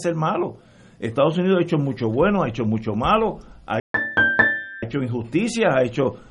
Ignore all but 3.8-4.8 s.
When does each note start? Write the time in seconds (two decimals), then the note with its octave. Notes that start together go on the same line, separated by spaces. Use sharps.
3.94 A6
4.17 G6
4.39 A6